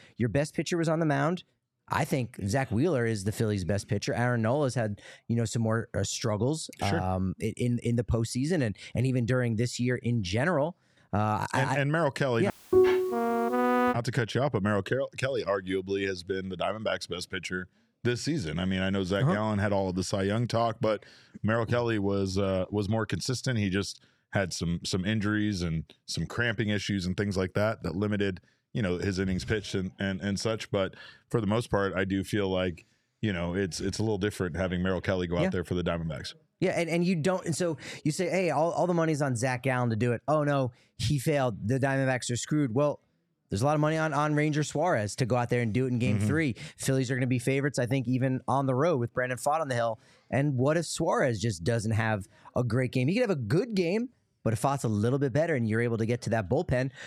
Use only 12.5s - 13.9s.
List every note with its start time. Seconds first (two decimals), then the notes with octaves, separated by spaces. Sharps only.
12.73 F#4
13.11 A#3
13.50 B3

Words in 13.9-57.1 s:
not to cut you off, but Merrill Kel- Kelly arguably has been the Diamondbacks' best pitcher this season. I mean, I know Zac Uh-huh. Gallen had all of the Cy Young talk, but Merrill Kelly was uh, was more consistent. He just had some some injuries and some cramping issues and things like that that limited you know his innings pitched and and, and such. But for the most part, I do feel like you know it's it's a little different having Merrill Kelly go out there for the Diamondbacks. Yeah, and, and you don't, and so you say, hey, all, all the money's on Zac Gallen to do it. Oh no, he failed. The Diamondbacks are screwed. Well, there's a lot of money on on Ranger Suarez to go out there and do it in Game Mm-hmm. Three. Phillies are going to be favorites, I think, even on the road with Brandon Pfaadt on the hill. And what if Suarez just doesn't have a great game? He could have a good game. But if Pfaadt's a little bit better and you're able to get to that bullpen,